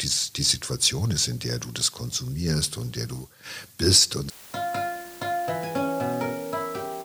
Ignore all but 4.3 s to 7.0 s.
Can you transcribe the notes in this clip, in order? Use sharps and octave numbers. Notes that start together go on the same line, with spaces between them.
F4
F4
F4
E3
G#5
C#4
B2
A#4
E4
G4